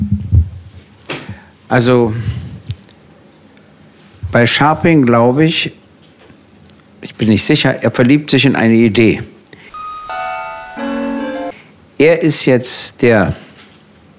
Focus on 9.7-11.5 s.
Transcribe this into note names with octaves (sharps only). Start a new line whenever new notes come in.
D#6
E5 F#5 A5 D#6 F6 F#6
A#3 C#4 A#4 C#5 A5 G#6
D4 A4 C5
F5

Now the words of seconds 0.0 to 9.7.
Also bei Scharping glaube ich, ich bin nicht sicher, er verliebt sich in eine Idee.